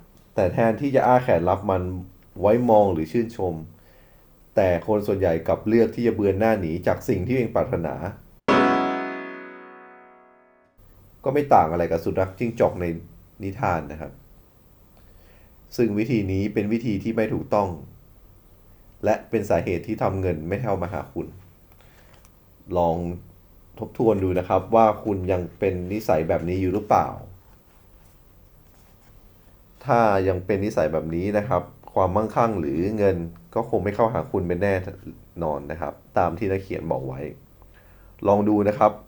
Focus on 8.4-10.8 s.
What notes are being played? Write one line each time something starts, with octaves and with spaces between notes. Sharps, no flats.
F#3 G#3 B3 C#4 E4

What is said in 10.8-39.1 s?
ก็ไม่ต่างอะไรกับสุนัขจิ้งจอกในนิทานนะครับซึ่งวิธีนี้เป็นวิธีที่ไม่ถูกต้องและเป็นสาเหตุที่ทำเงินไม่เท่ามาหาคุณลองทบทวนดูนะครับว่าคุณยังเป็นนิสัยแบบนี้อยู่หรือเปล่าถ้ายังเป็นนิสัยแบบนี้นะครับความมั่งคั่งหรือเงินก็คงไม่เข้าหาคุณเป็นแน่นอนนะครับ ตามที่นักเขียนบอกไว้ลองดูนะครับ